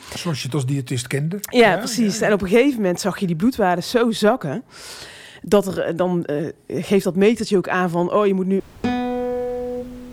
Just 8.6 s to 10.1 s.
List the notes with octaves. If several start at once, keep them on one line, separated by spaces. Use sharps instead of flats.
B3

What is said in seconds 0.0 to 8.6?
Zoals je het als diëtist kende. Ja, precies. ja. En op een gegeven moment zag je die bloedwaarden zo zakken. Dat er eh, dan eh, geeft dat metertje ook aan van, oh, je moet nu